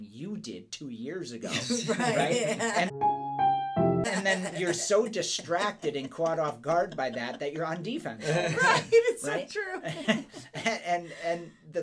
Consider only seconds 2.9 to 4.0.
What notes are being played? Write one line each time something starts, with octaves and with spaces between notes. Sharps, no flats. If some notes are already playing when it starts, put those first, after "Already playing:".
Already playing: C#3
G#5
G5
F2 C3 E3 E5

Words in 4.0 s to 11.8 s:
and then you're so distracted and caught off guard by that that you're on defense. right, it's Right? so true. and and the,